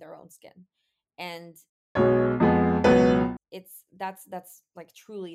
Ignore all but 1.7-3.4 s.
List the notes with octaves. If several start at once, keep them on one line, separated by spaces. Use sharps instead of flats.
B1 B2 G#3 B3 C#5
F2 F3 G#3 B3
C#2 B2 F#3 B3 B4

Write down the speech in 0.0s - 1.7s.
their own skin. And